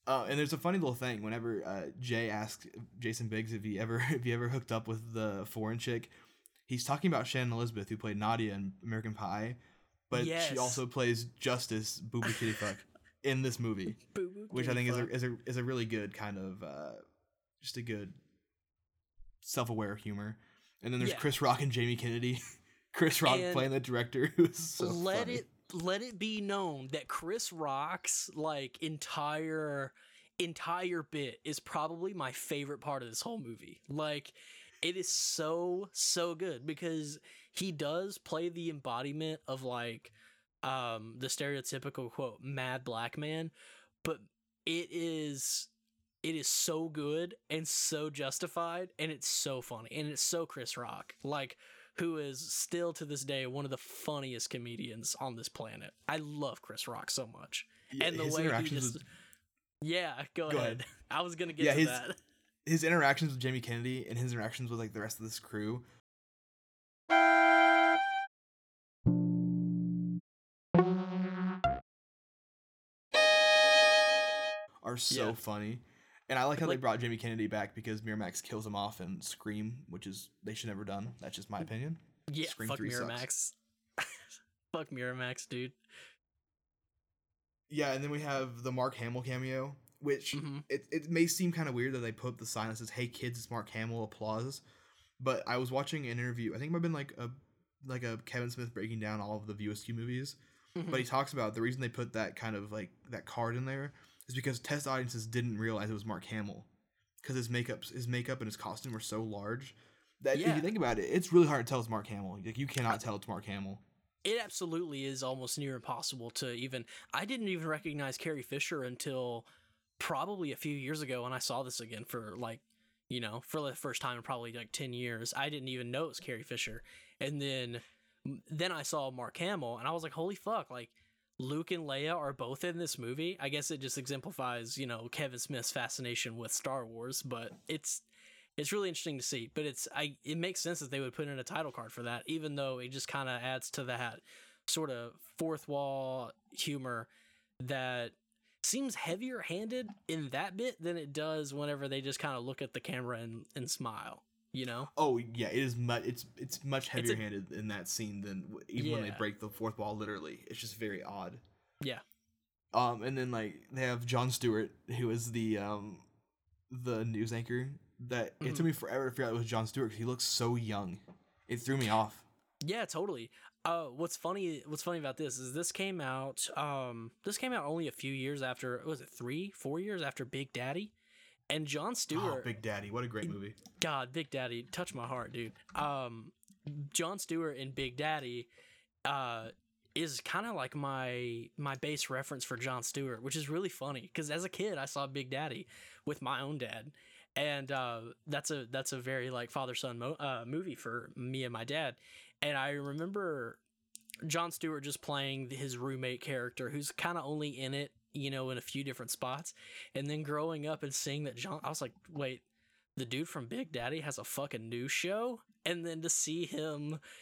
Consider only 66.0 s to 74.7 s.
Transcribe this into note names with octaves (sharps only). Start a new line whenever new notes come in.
E4 F5 G5
B2 F3 D4
F3 F#3 F#4
C2 F5
D#5 G#5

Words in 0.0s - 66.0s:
Uh, and there's a funny little thing whenever uh, Jay asks Jason Biggs if he ever if he ever hooked up with the foreign chick, he's talking about Shannon Elizabeth who played Nadia in American Pie, but Yes. she also plays Justice Boo Boo Kitty Fuck in this movie, Boo boo. which I think is a, is a is a really good kind of uh, just a good self aware humor. And then there's Yeah. Chris Rock and Jamie Kennedy. Chris Rock And playing the director who's so let funny. it let it be known that Chris Rock's like entire entire bit is probably my favorite part of this whole movie. Like it is so so good because he does play the embodiment of like um the stereotypical quote mad black man, but it is it is so good and so justified and it's so funny and it's so Chris Rock. Like who is still to this day one of the funniest comedians on this planet. I love Chris Rock so much. Yeah, and the way he just with- Yeah, go, Go ahead. ahead. I was going to get Yeah, to his- that. his interactions with Jamie Kennedy and his interactions with like the rest of this crew